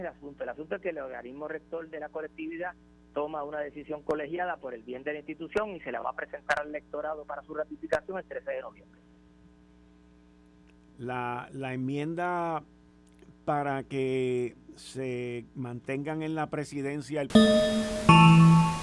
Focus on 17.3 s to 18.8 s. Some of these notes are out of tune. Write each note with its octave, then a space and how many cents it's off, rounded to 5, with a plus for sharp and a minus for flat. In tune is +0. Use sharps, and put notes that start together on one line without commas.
A3 +0 D#5 -5
E3 +0 A5 +0 C#6 +0